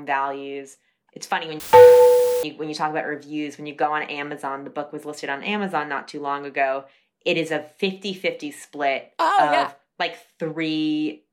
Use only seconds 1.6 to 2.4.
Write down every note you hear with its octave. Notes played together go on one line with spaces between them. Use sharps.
B4 A5